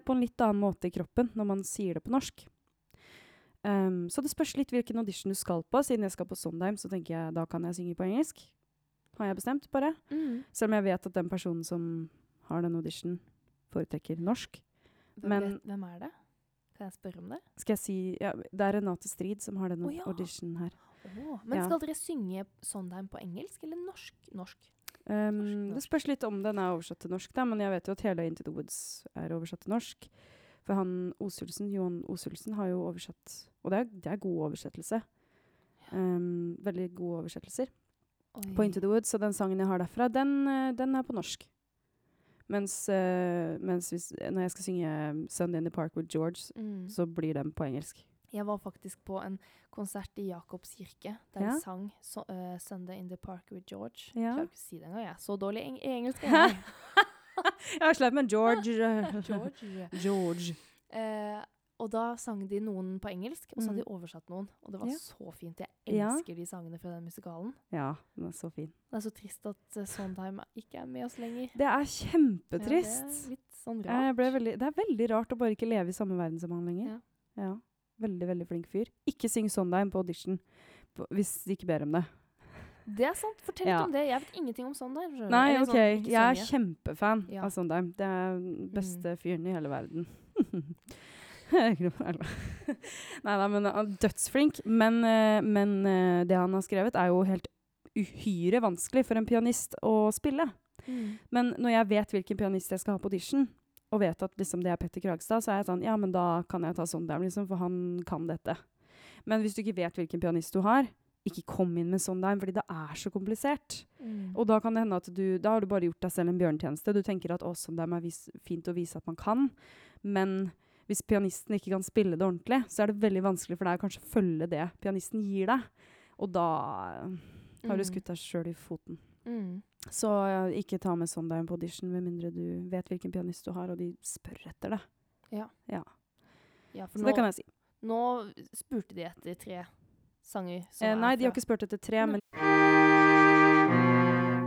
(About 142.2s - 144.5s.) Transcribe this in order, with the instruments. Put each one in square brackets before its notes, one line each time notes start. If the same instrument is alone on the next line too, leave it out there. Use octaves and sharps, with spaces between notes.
[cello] D#3 G4
B2 F3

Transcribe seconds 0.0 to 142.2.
på en litt annen måte i kroppen når man sier det på norsk. Um, så det spørs litt hvilken audition du skal på. Siden jeg skal på Sondheim, så tenker jeg da kan jeg synge på engelsk. Har jeg bestemt, bare. Mm. Selv om jeg vet at den personen som har den auditionen, foretrekker norsk. Hvem, Men- vet, hvem er det? Kan jeg spørre om det? Skal jeg si ja, Det er Renate Strid som har den oh, ja. auditionen her. Oh, men skal dere synge Sondheim på engelsk eller norsk? Norsk. Um, Norsk, det spørs litt om den er oversatt til norsk, da, men jeg vet jo at hele Into the Woods er oversatt til norsk. For han Osulsen, Johan Osulsen har jo oversatt Og det er, det er god oversettelse. Um, veldig gode oversettelser Oi. på Into the Woods, så den sangen jeg har derfra, den, eh, den er på norsk. Mens, uh, mens hvis, når jeg skal synge 'Sunday in the Park with George', Mm. så blir den på engelsk. Jeg var faktisk på en konsert i Jakobs kirke, der Ja. de sang so, uh, 'Sunday in the Park with George'. Ja. Klarer ikke å si det engang. Jeg er så dårlig eng engelsk. jeg. Har slett med George. George. George. Eh, og da sang de noen på engelsk, og så hadde Mm. de oversatt noen. Og det var Ja. så fint. Jeg Ja. elsker de sangene fra den musikalen. Ja, den er så fin. Det er så trist at uh, Sondheim ikke er med oss lenger. Det er Ja, kjempetrist. det er litt sånn rart. veldig, det er veldig rart å bare ikke leve i samme verden som han lenger. Ja. Veldig, veldig flink fyr. Ikke syng Sondheim på audition på, hvis de ikke ber om det. Det er sant. Fortell Ja. litt om det. Jeg vet ingenting om Sondheim. Nei, Eller OK. sånn, jeg er kjempefan Ja. av Sondheim. Det er den beste fyren i hele verden. Nei da, men han er dødsflink. Men, eh, men eh, det han har skrevet, er jo helt uhyre vanskelig for en pianist å spille. Mm. Men når jeg vet hvilken pianist jeg skal ha på audition, og vet at liksom, det er Petter Kragstad, så er jeg sånn Ja, men da kan jeg ta Sondheim, liksom, for han kan dette. Men hvis du ikke vet hvilken pianist du har, ikke kom inn med Sondheim, fordi det er så komplisert. Mm. Og da kan det hende at du Da har du bare gjort deg selv en bjørnetjeneste. Du tenker at å, Sondheim er vis fint å vise at man kan, men hvis pianisten ikke kan spille det ordentlig, så er det veldig vanskelig for deg å kanskje følge det pianisten gir deg. Og da har du Mm. skutt deg sjøl i foten. Mm. Så ja, ikke ta med Sondheim på audition med mindre du vet hvilken pianist du har, og de spør etter det. Ja, for Så nå, det kan jeg si. nå spurte de etter tre sanger. Eh, nei, de har ikke spurt etter tre, men